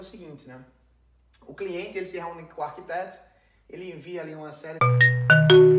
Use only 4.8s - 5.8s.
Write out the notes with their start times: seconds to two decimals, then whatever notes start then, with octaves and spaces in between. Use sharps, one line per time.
4.81 B2
5.01 A#6
5.30 D#3
5.50 F#4